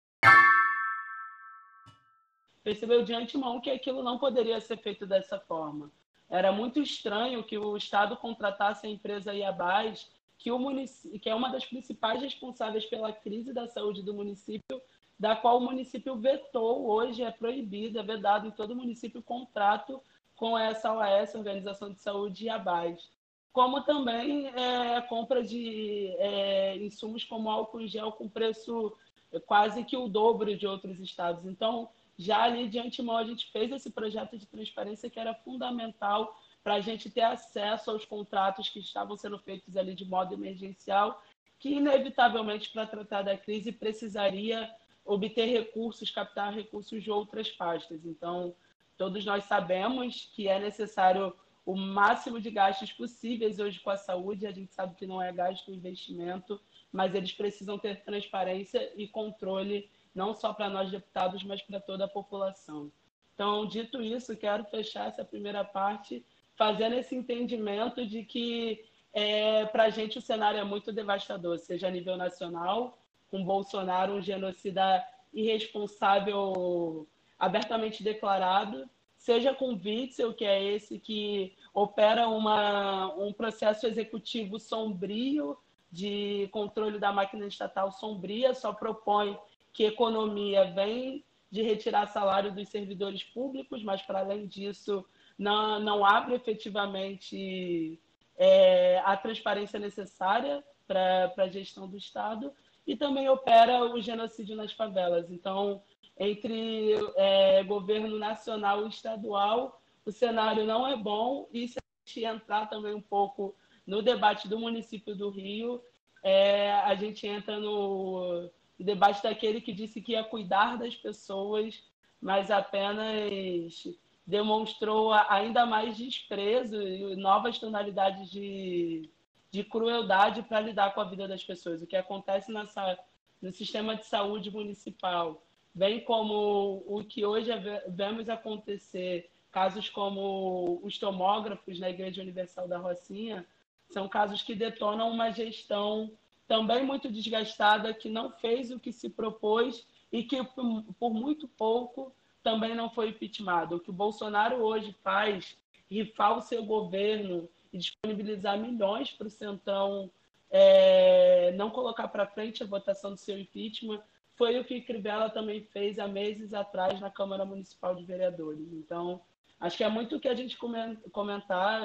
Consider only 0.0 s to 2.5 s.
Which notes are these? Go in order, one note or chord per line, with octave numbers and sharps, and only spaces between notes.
C#6 E6 G6 A6 C7 C#7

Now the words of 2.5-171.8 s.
percebeu de antemão que aquilo não poderia ser feito dessa forma. Era muito estranho que o Estado contratasse a empresa Iabás, que, o que é uma das principais responsáveis pela crise da saúde do município, da qual o município vetou, hoje é proibido, é vedado em todo município contrato com essa OAS, Organização de Saúde Iabás. Como também é, a compra de é, insumos como álcool em gel com preço quase que o dobro de outros estados. Então, já ali de antemão, a gente fez esse projeto de transparência que era fundamental para a gente ter acesso aos contratos que estavam sendo feitos ali de modo emergencial, que inevitavelmente, para tratar da crise, precisaria obter recursos, captar recursos de outras pastas. Então, todos nós sabemos que é necessário o máximo de gastos possíveis hoje com a saúde. A gente sabe que não é gasto, investimento, mas eles precisam ter transparência e controle, não só para nós deputados, mas para toda a população. Então, dito isso, quero fechar essa primeira parte fazendo esse entendimento de que é, para a gente o cenário é muito devastador, seja a nível nacional, com Bolsonaro um genocida irresponsável abertamente declarado, seja com Witzel, que é esse que opera uma, um processo executivo sombrio de controle da máquina estatal sombria, só propõe que economia vem de retirar salário dos servidores públicos, mas para além disso não, não abre efetivamente é, a transparência necessária para a gestão do Estado e também opera o genocídio nas favelas. Então, entre é, governo nacional e estadual, o cenário não é bom e se a gente entrar também um pouco no debate do município do Rio, é, a gente entra no debate daquele que disse que ia cuidar das pessoas, mas apenas demonstrou ainda mais desprezo e novas tonalidades de, de crueldade para lidar com a vida das pessoas. O que acontece nessa, no sistema de saúde municipal, bem como o que hoje vemos acontecer, casos como os tomógrafos na Igreja Universal da Rocinha, são casos que detonam uma gestão também muito desgastada, que não fez o que se propôs e que, por muito pouco, também não foi impeachmentado. O que o Bolsonaro hoje faz, rifar o seu governo e disponibilizar milhões para o Centrão é, não colocar para frente a votação do seu impeachment, foi o que Crivella também fez há meses atrás na Câmara Municipal de Vereadores. Então, acho que é muito o que a gente comentar.